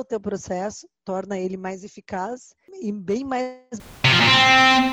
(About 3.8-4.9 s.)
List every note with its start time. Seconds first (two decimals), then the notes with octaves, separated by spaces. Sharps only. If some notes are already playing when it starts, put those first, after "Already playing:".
4.05 C3
4.12 F3
4.20 A#2
4.27 C4